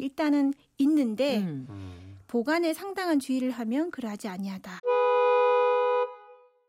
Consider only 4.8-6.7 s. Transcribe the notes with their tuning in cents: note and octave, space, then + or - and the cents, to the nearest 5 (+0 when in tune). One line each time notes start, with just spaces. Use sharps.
G#4 +0 B4 +0